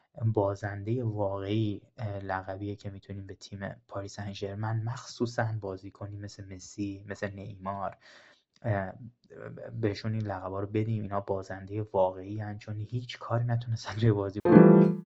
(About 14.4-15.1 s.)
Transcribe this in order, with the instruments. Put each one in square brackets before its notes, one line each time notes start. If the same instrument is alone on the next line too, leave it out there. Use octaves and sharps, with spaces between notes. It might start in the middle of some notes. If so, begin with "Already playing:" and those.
[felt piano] F3
A3
E3
G3